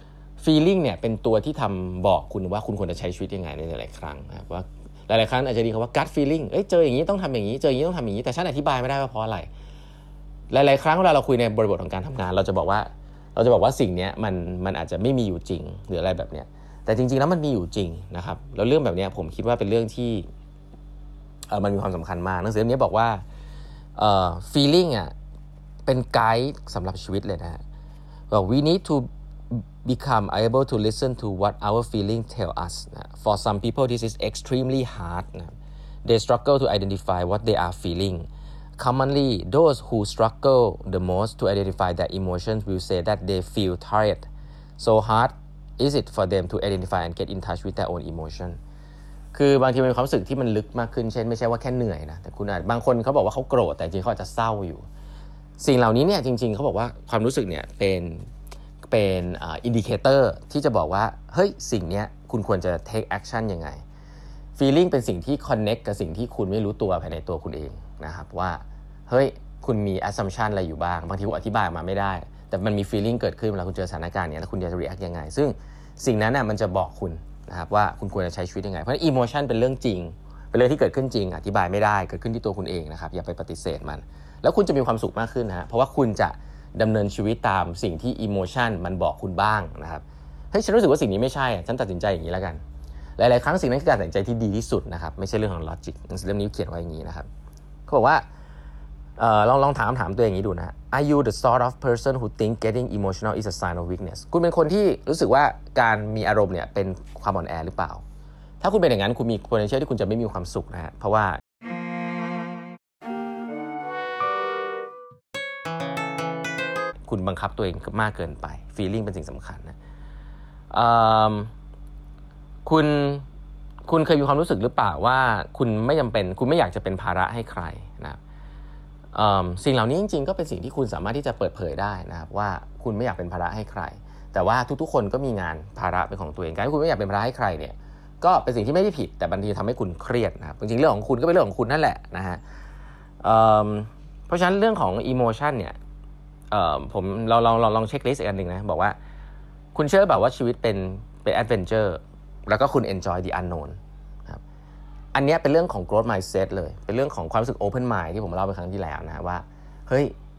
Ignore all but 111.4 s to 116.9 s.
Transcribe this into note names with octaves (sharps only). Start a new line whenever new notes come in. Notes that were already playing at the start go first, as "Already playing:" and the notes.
F3 A#3
A#3 G4
D3 D#4 F#5
F#4 B4
G3 A#4 D6
C#5
E3
C#3
A4
E3
B4
C5
G#4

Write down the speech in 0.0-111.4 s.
feeling เนี่ยเป็นตัวที่ทำบอกคุณว่าคุณควรจะใช้ชีวิตยังไงในหลายๆครั้งนะว่า หลายๆครั้งอาจจะดีคำว่า gut feeling เอ้ยเจออย่างนี้ต้องทำอย่างนี้ เจออย่างนี้ต้องทำอย่างนี้ แต่ฉันอธิบายไม่ได้ว่าเพราะอะไร หลาย ๆ ครั้งเวลาเราคุยในบริบทของการทำงาน เราจะบอกว่าเราจะบอกว่าสิ่งนี้มันมันอาจจะไม่มีอยู่จริงหรืออะไรแบบเนี้ยแต่จริง ๆ แล้วมันมีอยู่จริงนะครับ แล้วเรื่องแบบนี้ผมคิดว่าเป็นเรื่องที่เออมันมีความสำคัญมากหนังสือเล่มนี้บอกว่า เอ่อ feeling อะ เป็นไกด์สำหรับชีวิตเลยนะฮะ บอก we need to become able to listen to what our feeling tell us for some people this is extremely hard they struggle to identify what they are feeling commonly those who struggle the most to identify their emotions will say that they feel tired so hard is it for them to identify and get in touch with their own emotion คือบางทีมันความรู้สึกที่มันลึกมากขึ้น เช่นไม่ใช่ว่าแค่เหนื่อยนะแต่คุณอาจบางคนเขาบอกว่าเขาโกรธแต่จริงเขาอาจจะเศร้าอยู่สิ่งเหล่านี้เนี่ยจริงๆเขาบอกว่าความรู้สึกเนี่ยเป็น เป็น indicator ที่จะบอกว่า เฮ้ย สิ่งนี้คุณควรจะ take action ยังไง feeling เป็นสิ่งที่ connect กับสิ่งที่คุณไม่รู้ตัวภายในตัวคุณเอง นะครับว่าเฮ้ย คุณมี assumption อะไรอยู่บ้าง บางทีคุณอธิบายมาไม่ได้ แต่มันมี feeling เกิดขึ้นเวลาคุณเจอสถานการณ์นี้แล้วคุณจะ react ยังไง ซึ่ง สิ่งนั้นน่ะมันจะบอกคุณ นะครับว่าคุณควรจะใช้ชีวิตยังไง เพราะ emotion เป็นเรื่องจริง เป็นเรื่องที่เกิดขึ้นจริง อธิบายไม่ได้ เกิดขึ้นที่ตัวคุณเองนะครับ อย่าไปปฏิเสธมันแล้วคุณจะมีความสุขมากขึ้นนะเพราะว่าคุณจะดำเนินชีวิตตามสิ่งที่อิโมชันมันบอกคุณบ้างนะครับเฮ้ยฉันรู้สึกว่าสิ่งนี้ไม่ใช่ฉันตัดสินใจอย่างนี้แล้วกันหลาย ๆ ครั้งสิ่งนั้นคือการตัดสินใจที่ดีที่สุดนะครับไม่ใช่เรื่องของลอจิกหนังสือเล่มนี้เขียนไว้อย่างนี้นะครับเขาบอกว่า ออลองลองถามถามตัวเอย่างนี้ดูนะ Are you the sort of person who think getting emotional is a sign of weakness คุณเป็นคนที่รู้สึกว่าการมีอารมณ์เนี่ยเป็นความอ่อนแอหรือเปล่า ถ้าคุณเป็นอย่างนั้นคุณมี potential ที่คุณจะไม่มีความสุขนะฮะเพราะว่า